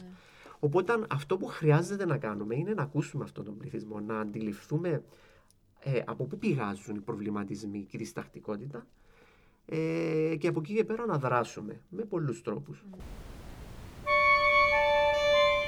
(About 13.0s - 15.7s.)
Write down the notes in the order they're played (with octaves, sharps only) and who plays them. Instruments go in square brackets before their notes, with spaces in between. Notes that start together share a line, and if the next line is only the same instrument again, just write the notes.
[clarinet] D5 [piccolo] C#6
[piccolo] C#6
A5
[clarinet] D5
[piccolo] C6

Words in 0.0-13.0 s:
Ναι. Οπότε αυτό που χρειάζεται να κάνουμε είναι να ακούσουμε αυτόν τον πληθυσμό, να αντιληφθούμε ε, από πού πηγάζουν οι προβληματισμοί και η διστακτικότητα ε, και από εκεί και πέρα να δράσουμε με πολλούς τρόπους, mm.